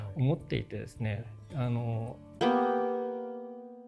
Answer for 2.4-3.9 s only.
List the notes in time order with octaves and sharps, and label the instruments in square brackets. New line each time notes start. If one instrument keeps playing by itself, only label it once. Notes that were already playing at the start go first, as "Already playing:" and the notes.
[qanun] A#3 B3 G4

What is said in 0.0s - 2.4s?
思っていてですねあの